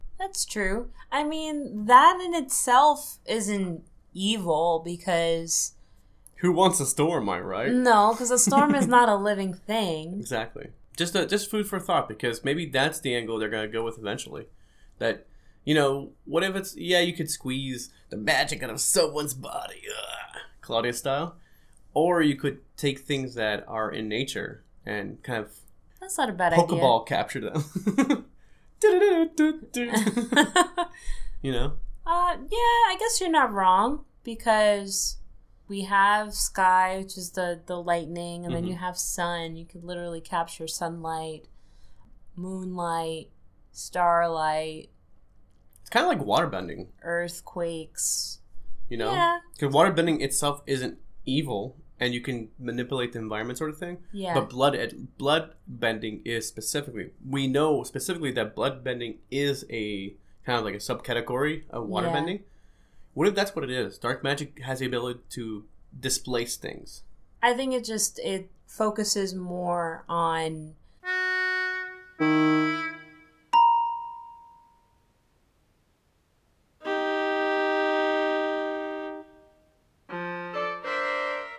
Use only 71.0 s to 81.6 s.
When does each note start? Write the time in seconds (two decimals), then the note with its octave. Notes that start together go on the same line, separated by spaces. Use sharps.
71.05 F#4
72.20 D#3 E4
73.53 A#5 B5
76.83 D#4 G4
80.10 F3
80.53 A4 D5
80.84 D4 A#4 C5 E5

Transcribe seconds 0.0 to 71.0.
That's true. I mean, that in itself isn't evil because Who wants a storm, am I right? no, because a storm is not a living thing. Exactly. Just a, just food for thought because maybe that's the angle they're gonna go with eventually. That you know, what if it's yeah, you could squeeze the magic out of someone's body, ugh, Claudia style, or you could take things that are in nature and kind of That's not a bad idea. Pokeball capture them. you know, uh, yeah, I guess you're not wrong because we have sky, which is the the lightning, and then Mhm. you have sun. You could literally capture sunlight, moonlight, starlight, it's kind of like waterbending. earthquakes. You know, Yeah, because waterbending itself isn't evil, and you can manipulate the environment, sort of thing. yeah. But blood blood bending is specifically we know specifically that blood bending is a kind of like a subcategory of water Yeah. bending. What if that's what it is? Dark magic has the ability to displace things. I think it just it focuses more on